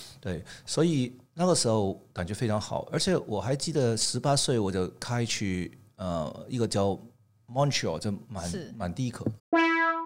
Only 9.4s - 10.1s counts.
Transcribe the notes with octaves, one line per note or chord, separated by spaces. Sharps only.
E4